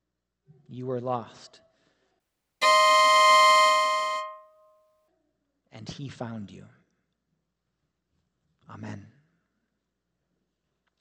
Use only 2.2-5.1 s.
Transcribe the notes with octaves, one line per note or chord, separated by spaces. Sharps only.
D#5 C6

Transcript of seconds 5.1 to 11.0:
and he found you. Amen.